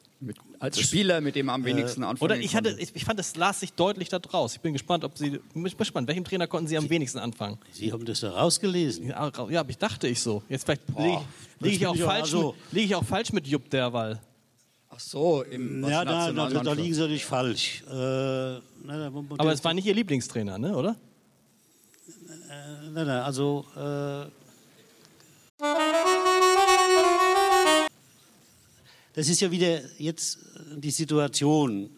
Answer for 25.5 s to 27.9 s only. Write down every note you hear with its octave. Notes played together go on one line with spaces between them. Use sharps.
D4
E4
D#4
E4
F#4
F#4
F#4
G4
F#4
F#4
F#4
E4
F4
F#4
G4
F#4
D#4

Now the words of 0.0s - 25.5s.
mit, als Spieler, mit dem am wenigsten anfangen Oder ich hatte, ich, ich fand, es las sich deutlich da draus. Ich bin gespannt, ob Sie, ich bin gespannt, welchem Trainer konnten Sie am wenigsten anfangen? Sie haben das da rausgelesen. Ja, ja aber ich dachte ich so. Jetzt vielleicht liege ich, lieg ich, das auch falsch, also- mit- lieg ich auch falsch mit Jupp derweil. Ach so, im Ja, da, da, da, liegen Sie natürlich falsch. Äh, na, da- Aber es war nicht Ihr Lieblingstrainer, ne, oder? Nein, nein, also äh,